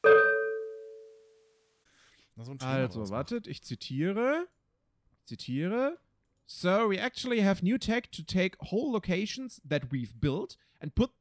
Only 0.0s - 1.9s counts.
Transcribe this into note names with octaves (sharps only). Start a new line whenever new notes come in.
A4 C#5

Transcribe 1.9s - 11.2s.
Na, so Also, wartet, ich zitiere. Zitiere. So, we actually have new tech to take whole locations that we've built and put